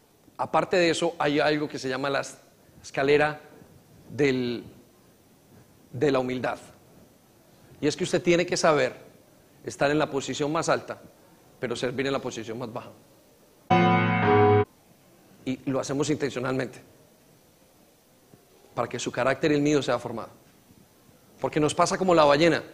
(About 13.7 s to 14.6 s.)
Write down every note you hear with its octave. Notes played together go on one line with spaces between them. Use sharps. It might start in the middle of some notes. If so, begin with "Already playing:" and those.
Already playing: A2 F3 B3 F#5
G#2 G#3 B3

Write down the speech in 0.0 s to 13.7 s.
aparte de eso hay algo que se llama la escalera del, de la humildad. Y es que usted tiene que saber estar en la posición más alta, pero servir en la posición más baja.